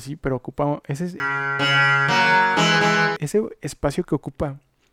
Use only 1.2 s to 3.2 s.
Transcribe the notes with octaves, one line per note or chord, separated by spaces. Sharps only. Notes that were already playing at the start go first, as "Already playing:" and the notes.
Already playing: C#3
C#3
F#3 A#3
E3 G#3
E3 G#3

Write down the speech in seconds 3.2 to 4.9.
ese espacio que ocupa